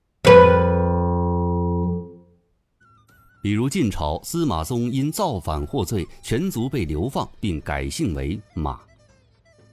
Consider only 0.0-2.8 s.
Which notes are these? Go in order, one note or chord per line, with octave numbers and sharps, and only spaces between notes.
F2 B4